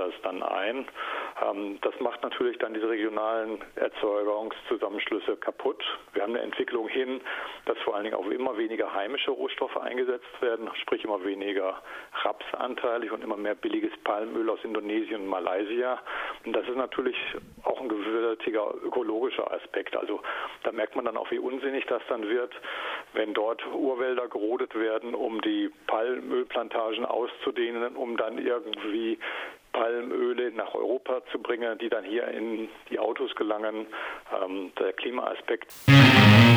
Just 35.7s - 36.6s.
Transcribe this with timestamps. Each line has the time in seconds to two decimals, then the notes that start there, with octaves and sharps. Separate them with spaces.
35.88 C#3
35.99 A#2
36.03 C3
36.15 G#2
36.26 G#2
36.37 A#2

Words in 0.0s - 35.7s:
das dann ein. Ähm, das macht natürlich dann diese regionalen Erzeugungszusammenschlüsse kaputt. Wir haben eine Entwicklung hin, dass vor allen Dingen auch immer weniger heimische Rohstoffe eingesetzt werden, sprich immer weniger Rapsanteilig und immer mehr billiges Palmöl aus Indonesien und Malaysia. Und das ist natürlich auch ein gewaltiger ökologischer Aspekt. Also da merkt man dann auch, wie unsinnig das dann wird, wenn dort Urwälder gerodet werden, um die Palmölplantagen auszudehnen, um dann irgendwie Palmöle nach Europa zu bringen, die dann hier in die Autos gelangen. Ähm, der Klimaaspekt